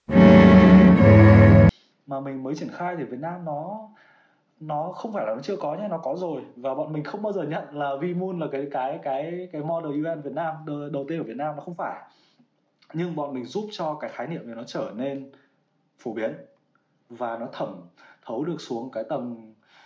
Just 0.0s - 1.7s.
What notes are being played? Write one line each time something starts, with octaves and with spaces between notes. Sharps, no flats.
D#2 G#2 F#3 G3 A3 C#4
E2 G#2 D3 E3 C#5